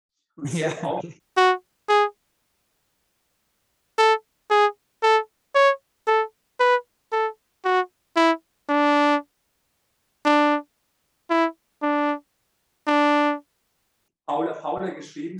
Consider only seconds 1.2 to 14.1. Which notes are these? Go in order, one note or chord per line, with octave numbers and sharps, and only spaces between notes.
F#4
G#4
A4
G#4
A4
C#5
A4
B4
A4
F#4
E4
D4
D4
E4
D4
D4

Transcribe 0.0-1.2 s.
Und ja. Sepp auch